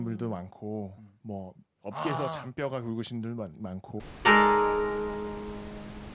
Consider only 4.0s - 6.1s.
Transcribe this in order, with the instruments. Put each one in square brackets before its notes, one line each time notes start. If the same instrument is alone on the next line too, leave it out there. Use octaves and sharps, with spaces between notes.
[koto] G#3 D#4 A4 A#4 D5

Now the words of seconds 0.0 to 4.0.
분들도 많고 뭐 업계에서 아. 잔뼈가 굵으신 분들 많- 많고